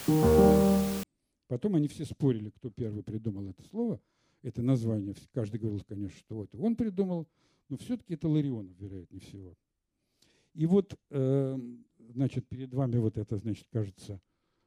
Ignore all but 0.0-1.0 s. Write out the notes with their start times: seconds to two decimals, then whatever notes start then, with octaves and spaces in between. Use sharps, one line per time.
0.08 D#3
0.23 D#2
0.38 G3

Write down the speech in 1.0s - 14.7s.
Потом они все спорили, кто первый придумал это слово, это название. Каждый говорил, конечно, что вот он придумал, но все-таки это Ларионов, вероятнее всего. И вот, э, значит, перед вами вот это, значит, кажется,